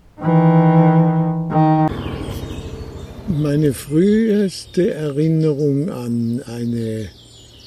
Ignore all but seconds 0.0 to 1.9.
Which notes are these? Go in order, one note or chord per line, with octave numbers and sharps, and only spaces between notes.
D#3 E3
D#3